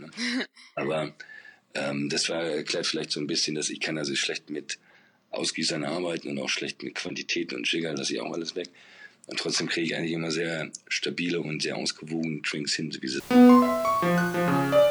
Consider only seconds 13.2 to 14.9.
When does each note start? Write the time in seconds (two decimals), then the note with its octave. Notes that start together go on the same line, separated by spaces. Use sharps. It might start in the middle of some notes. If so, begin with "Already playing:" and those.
13.30 B3
13.49 C6
13.62 E5
13.85 C#6
14.02 F3
14.18 F#6
14.34 F3
14.48 C#3
14.72 D5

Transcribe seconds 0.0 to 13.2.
Ne? aber ähm, das war erklärt vielleicht so ein bisschen, dass ich kann also schlecht mit Ausgießern arbeiten und auch schlecht mit Quantitäten und Jigger, lasse ich auch alles weg. Und trotzdem kriege ich eigentlich immer sehr stabile und sehr ausgewogene Drinks hin, wie sie